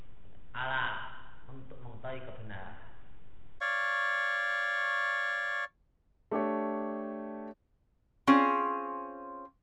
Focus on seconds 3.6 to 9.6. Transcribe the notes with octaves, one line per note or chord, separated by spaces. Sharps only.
C#5 D5 F5 C#6
A3 D4 G4 C#5
C4 C#4 F4 G#4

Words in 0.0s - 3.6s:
alat untuk mengetahui kebenaran.